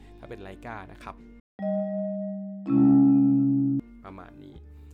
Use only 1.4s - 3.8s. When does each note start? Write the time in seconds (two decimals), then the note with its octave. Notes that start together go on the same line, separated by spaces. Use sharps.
1.59 G3 D#5
2.66 C3 G#3 C#4 E4